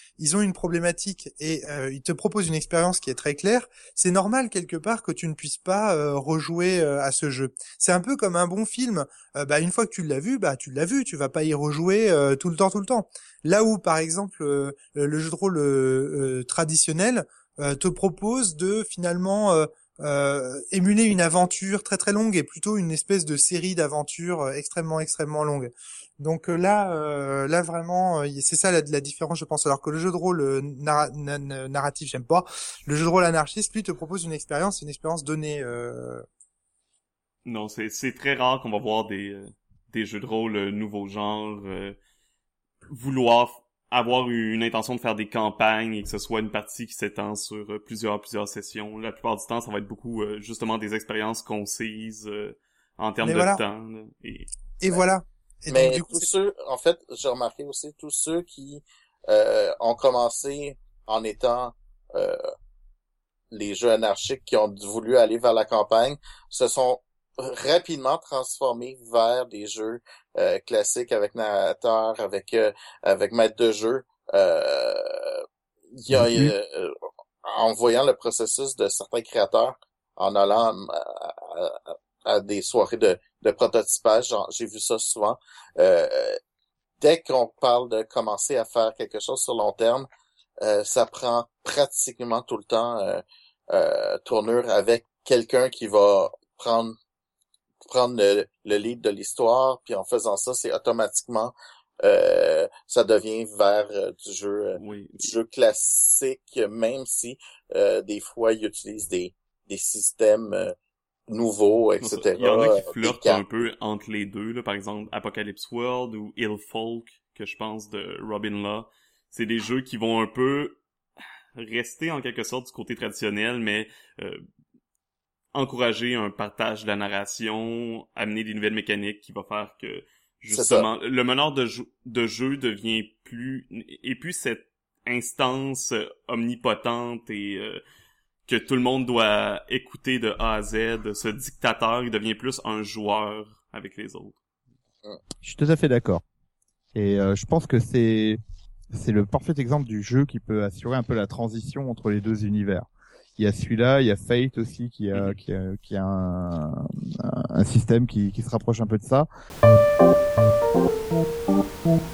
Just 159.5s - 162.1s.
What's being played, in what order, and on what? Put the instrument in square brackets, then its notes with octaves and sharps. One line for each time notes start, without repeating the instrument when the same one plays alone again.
[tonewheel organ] A2 [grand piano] D5
[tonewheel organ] F3 C4 G4 [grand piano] D5
[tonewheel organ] A2 [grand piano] D5
[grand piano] A#4
[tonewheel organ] F3 C4 G4
[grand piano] A4
[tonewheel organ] E3 [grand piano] A#4
[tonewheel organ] G3 D4
E3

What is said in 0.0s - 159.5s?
ils ont une problématique et euh, ils te proposent une expérience qui est très claire, c'est normal quelque part que tu ne puisses pas euh, rejouer euh, à ce jeu. C'est un peu comme un bon film. bah, une fois que tu l'as vu, bah, tu l'as vu. Tu vas pas y rejouer tout le temps, tout le temps. Là où, par exemple, le jeu de rôle traditionnel te propose de finalement euh, émuler une aventure très très longue et plutôt une espèce de série d'aventures euh, extrêmement extrêmement longue. Donc euh, là, là vraiment, c'est ça la, la, différence, je pense. Alors que le jeu de rôle narratif, j'aime pas. Le jeu de rôle anarchiste, lui, te propose une expérience, une expérience donnée. Non, c'est c'est très rare qu'on va voir des des jeux de rôle nouveaux genres vouloir avoir une intention de faire des campagnes et que ce soit une partie qui s'étend sur euh, plusieurs plusieurs sessions. La plupart du temps, ça va être beaucoup euh, justement des expériences concises euh, en termes de temps. Et, et voilà. Et Mais tous ceux, en fait, j'ai remarqué aussi tous ceux qui ont commencé en étant euh, les jeux anarchiques qui ont voulu aller vers la campagne, se sont rapidement transformés vers des jeux euh, classiques avec narrateur, avec euh, avec maître de jeu. Euh, y a, mm-hmm. en voyant le processus de certains créateurs, en allant à, des soirées de, de prototypage, j'ai vu ça souvent. dès qu'on parle de commencer à faire quelque chose sur long terme, ça prend pratiquement tout le temps tournure avec quelqu'un qui va prendre prendre le, lead de l'histoire, puis en faisant ça, c'est automatiquement euh, ça devient vers euh, du jeu euh, du jeu classique, même si des fois ils utilisent des, des systèmes nouveaux, etc. Il y en a qui flirtent un peu entre les deux, là, par exemple Apocalypse World ou Ill Folk, que je pense de Robin Law. C'est des jeux qui vont un peu rester en quelque sorte du côté traditionnel, mais encourager un partage de la narration, amener des nouvelles mécaniques qui va faire que justement le meneur de, de jeu devient plus et puis cette instance omnipotente et euh, que tout le monde doit écouter de A à Z, ce dictateur, il devient plus un joueur avec les autres. Je suis tout à fait d'accord. Et euh, je pense que c'est c'est le parfait exemple du jeu qui peut assurer un peu la transition entre les deux univers il y a celui-là, il y a Fate aussi qui a, mhm. qui a, qui a un, un, système qui, qui se rapproche un peu de ça.